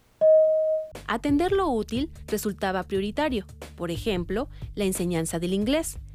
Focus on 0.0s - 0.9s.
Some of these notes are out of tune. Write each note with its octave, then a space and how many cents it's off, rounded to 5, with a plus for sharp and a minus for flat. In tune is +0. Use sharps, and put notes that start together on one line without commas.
D#5 +15